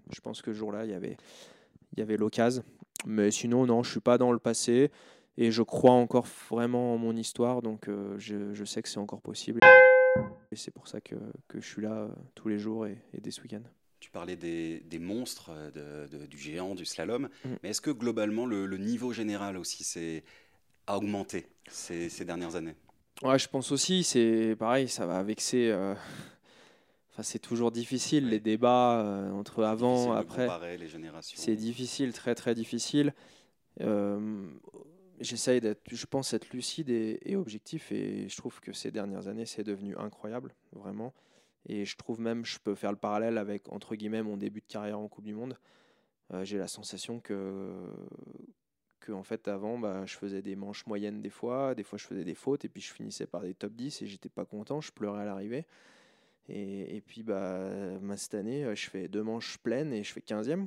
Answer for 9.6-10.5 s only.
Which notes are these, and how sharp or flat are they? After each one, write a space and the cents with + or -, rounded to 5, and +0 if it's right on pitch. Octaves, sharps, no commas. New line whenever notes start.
C5 -25 G#5 +0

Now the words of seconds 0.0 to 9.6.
Je pense que ce jour-là, il y avait l'occasion. Mais sinon, non, je suis pas dans le passé et je crois encore vraiment en mon histoire, donc je, sais que c'est encore possible